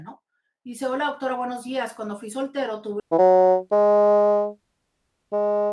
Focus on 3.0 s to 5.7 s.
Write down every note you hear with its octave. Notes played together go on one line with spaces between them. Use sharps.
E3
F#3
G#3
G#3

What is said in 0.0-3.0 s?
¿no? Dice, hola doctora, buenos días. Cuando fui soltero tuve